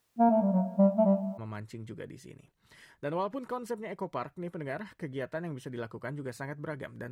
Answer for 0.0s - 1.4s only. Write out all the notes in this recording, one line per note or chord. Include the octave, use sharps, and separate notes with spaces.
A#3
A3
G3
F#3
G3
A3
G3